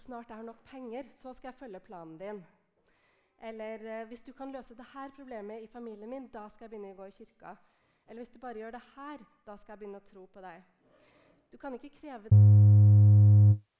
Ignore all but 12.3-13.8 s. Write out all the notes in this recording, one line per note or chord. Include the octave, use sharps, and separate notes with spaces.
G#2